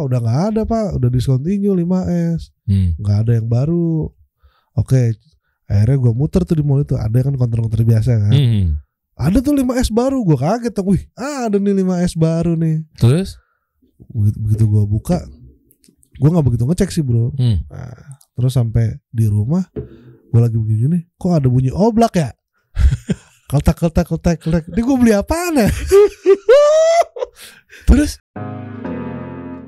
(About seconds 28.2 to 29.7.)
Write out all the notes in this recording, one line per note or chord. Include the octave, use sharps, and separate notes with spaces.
G#2 C3 G#3 A#3
F2 B3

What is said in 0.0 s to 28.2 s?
udah gak ada pak Udah discontinue 5S Hmm. Gak ada yang baru Oke Akhirnya gue muter tuh di mall itu. Ada kan konter-konter biasa kan? Hmm. Ada tuh 5S baru. Gue kaget. Dong Wih ada nih 5S baru nih. Terus? begitu, begitu gue buka gue nggak begitu ngecek sih bro. Hmm. nah, terus sampai di rumah gue lagi begini kok ada bunyi oblak ya? Keltak keltak keltak keltak ini gue beli apaan ya? Terus?